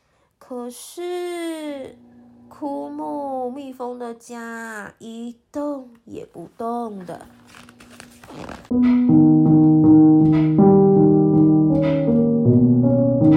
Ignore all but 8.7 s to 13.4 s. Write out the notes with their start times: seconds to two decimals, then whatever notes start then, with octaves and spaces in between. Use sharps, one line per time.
8.71 B3
9.09 D#3
9.45 D#3
9.84 D#3
10.21 D#3
10.58 G3
10.96 D#3
11.33 D#3
11.70 C#4
12.07 A#3
12.45 B2
12.83 C#4
13.21 D#3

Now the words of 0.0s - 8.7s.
可是，枯木蜜蜂的家一动也不动的。